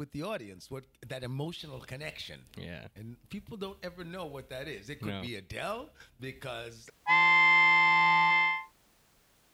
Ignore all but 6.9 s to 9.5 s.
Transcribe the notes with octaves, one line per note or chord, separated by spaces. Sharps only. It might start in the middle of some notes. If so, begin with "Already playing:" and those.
A5 C6